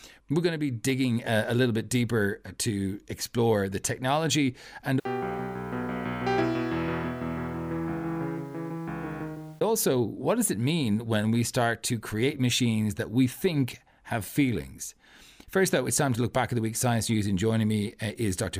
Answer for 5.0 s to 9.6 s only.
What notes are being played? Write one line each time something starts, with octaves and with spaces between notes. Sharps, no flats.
B2 G4
B1
B1
B1
B2
B1
B1
B2
G4
B2 E4
B2
E2
B2
B2
E2
B2
E2
E3
C#2
E3
C#3
C#3
E3
E3
C#2
D#3
D#3
D#3